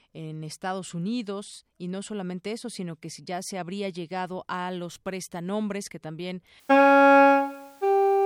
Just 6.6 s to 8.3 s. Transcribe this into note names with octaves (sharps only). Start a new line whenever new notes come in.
C#4
G4